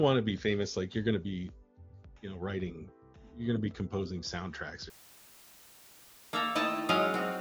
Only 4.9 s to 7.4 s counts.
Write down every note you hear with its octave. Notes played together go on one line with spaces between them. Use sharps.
A#3 A4 E5 F5 A#5
D#3 A3 E4 D#5 A5
F#3 G#3 C#4 D#5 F5
C4 F#4